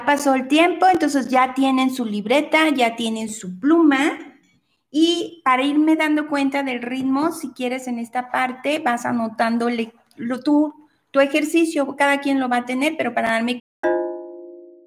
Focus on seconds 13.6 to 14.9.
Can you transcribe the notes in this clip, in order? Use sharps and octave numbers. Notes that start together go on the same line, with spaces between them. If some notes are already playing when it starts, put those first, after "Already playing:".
D4 E4 F4 C5 D#5